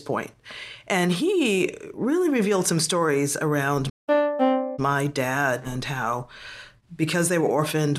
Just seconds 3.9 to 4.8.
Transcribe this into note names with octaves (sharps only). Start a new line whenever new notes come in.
D4
C4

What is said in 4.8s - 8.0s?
my dad and how because they were orphaned